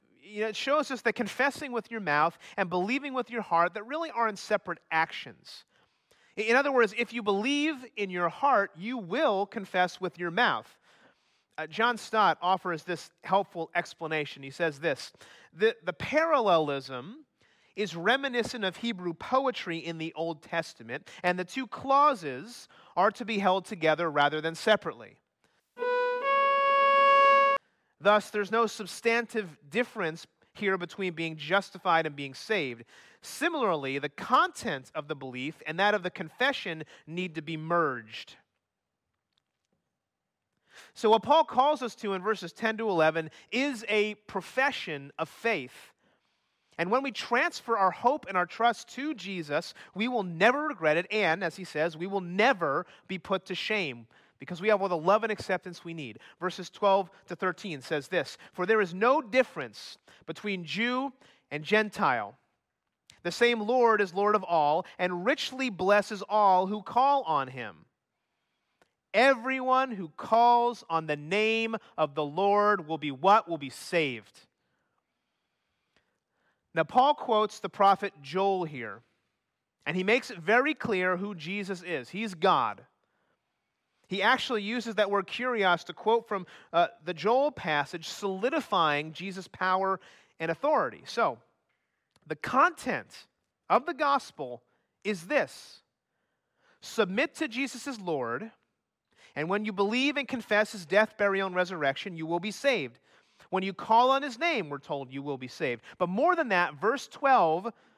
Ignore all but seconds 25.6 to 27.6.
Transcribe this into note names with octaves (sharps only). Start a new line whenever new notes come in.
B4
C#5